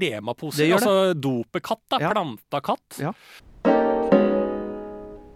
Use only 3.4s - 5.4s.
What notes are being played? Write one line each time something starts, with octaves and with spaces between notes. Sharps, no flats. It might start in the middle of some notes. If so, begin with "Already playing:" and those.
A#3 C#4 D#4 G4 A4
G#3 B3 C#4 D#4 F#4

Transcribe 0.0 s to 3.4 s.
i Rema-poser. Altså dopekatt, da. Ja. Planta katt. Ja.